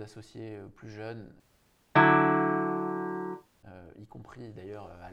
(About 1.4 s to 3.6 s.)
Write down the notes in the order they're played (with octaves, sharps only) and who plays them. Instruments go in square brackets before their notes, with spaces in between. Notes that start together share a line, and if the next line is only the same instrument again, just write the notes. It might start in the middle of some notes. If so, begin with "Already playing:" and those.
[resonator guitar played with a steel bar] D3 F#3 E4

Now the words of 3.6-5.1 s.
euh, y compris d'ailleurs à